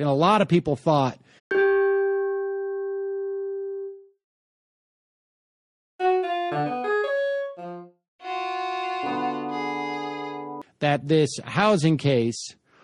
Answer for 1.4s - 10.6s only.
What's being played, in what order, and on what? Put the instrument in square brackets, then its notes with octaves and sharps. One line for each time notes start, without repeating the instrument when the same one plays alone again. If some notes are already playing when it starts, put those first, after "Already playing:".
[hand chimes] G4 G6
[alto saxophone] F#4
F4
D3
B3
G#4
C#5
F3
[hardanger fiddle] F4 F#4
[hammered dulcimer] D3 B3
[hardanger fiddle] G#4